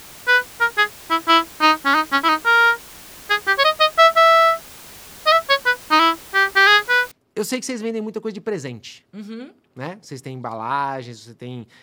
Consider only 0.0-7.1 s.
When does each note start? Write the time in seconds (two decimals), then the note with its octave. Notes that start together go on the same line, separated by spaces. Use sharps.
0.27 B4
0.61 A#4
0.78 G#4
1.11 E4
1.28 E4
1.61 D#4
1.85 C#4
1.95 D#4
2.12 C#4
2.24 E4
2.29 D#4
2.45 A#4
3.30 G#4
3.47 G4
3.59 C#5
3.65 D#5
3.80 D#5
3.98 E5
4.16 E5
5.26 D#5
5.32 E5
5.49 C#5
5.66 B4
5.91 D#4
6.00 E4
6.34 G4
6.56 G4
6.67 G#4
6.89 B4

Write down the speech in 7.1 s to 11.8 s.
eu sei que vocês vendem muita coisa de presente, Uhum. né? Vocês têm embalagens, você tem...